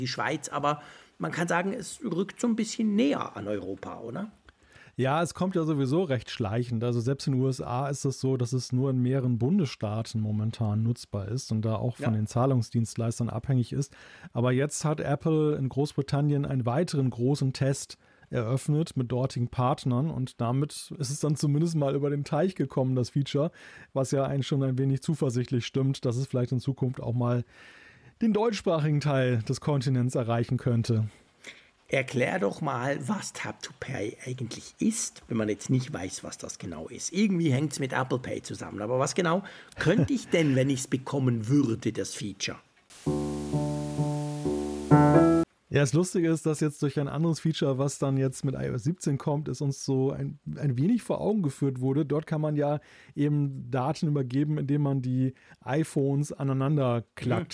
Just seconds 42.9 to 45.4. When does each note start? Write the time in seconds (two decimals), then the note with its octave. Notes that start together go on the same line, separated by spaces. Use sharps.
43.06 D2
43.53 D3
43.98 D3
44.45 D2
44.91 E2 D3 D4
45.14 E3 E4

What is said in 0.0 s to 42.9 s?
die Schweiz, aber man kann sagen, es rückt so ein bisschen näher an Europa, oder? Ja, es kommt ja sowieso recht schleichend. Also selbst in den USA ist es so, dass es nur in mehreren Bundesstaaten momentan nutzbar ist und da auch von ja. den Zahlungsdienstleistern abhängig ist. Aber jetzt hat Apple in Großbritannien einen weiteren großen Test eröffnet mit dortigen Partnern und damit ist es dann zumindest mal über den Teich gekommen, das Feature, was ja einen schon ein wenig zuversichtlich stimmt, dass es vielleicht in Zukunft auch mal den deutschsprachigen Teil des Kontinents erreichen könnte. Erklär doch mal, was Tap to Pay eigentlich ist, wenn man jetzt nicht weiß, was das genau ist. Irgendwie hängt es mit Apple Pay zusammen, aber was genau könnte ich denn, wenn ich es bekommen würde, das Feature?